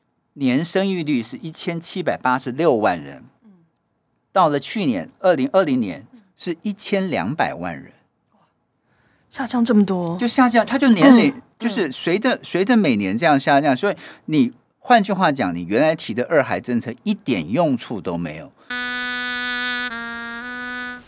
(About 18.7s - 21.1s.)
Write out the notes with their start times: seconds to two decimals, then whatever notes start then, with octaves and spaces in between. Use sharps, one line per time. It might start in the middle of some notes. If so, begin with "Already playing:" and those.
Already playing: B3
19.90 A#3
20.42 B3